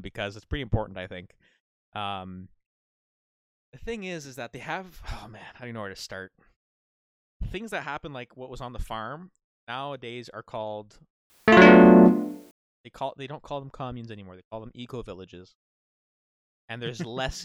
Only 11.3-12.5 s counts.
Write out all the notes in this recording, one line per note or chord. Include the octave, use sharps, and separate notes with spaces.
F#3 A3 B3 D4 F4